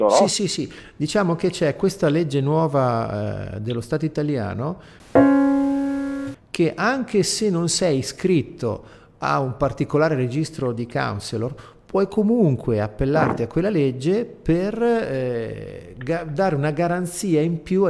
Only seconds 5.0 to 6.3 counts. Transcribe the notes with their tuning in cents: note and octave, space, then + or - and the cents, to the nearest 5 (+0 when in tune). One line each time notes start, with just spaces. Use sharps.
C#4 +0 C5 +0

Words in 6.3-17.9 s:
che anche se non sei iscritto a un particolare registro di counselor, puoi comunque appellarti a quella legge per eh, ga- dare una garanzia in più a